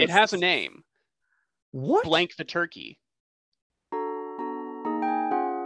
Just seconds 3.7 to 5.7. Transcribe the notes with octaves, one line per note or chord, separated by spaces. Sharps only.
D4 F#4 A4 A#5
B3 D4 F#4 A4 A#5
A#3 D#4 G#4 A#5
G5
G#5
C#4 F4 G#4 F#5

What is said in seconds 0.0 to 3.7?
it has a name. What? Blank the turkey.